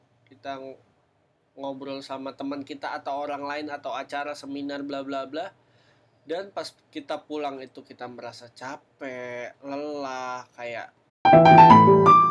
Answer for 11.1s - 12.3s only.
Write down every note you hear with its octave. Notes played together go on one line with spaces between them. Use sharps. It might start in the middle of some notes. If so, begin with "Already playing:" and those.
G5
E3 E5
G5
E3
A5
A2 B5
G3
D6